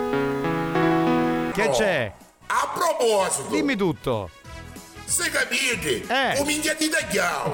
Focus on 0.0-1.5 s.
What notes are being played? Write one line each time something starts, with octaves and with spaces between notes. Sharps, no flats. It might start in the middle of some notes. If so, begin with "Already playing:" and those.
Already playing: B3 G#4
C#3
E3
E3 F#4
E4
F#4
B3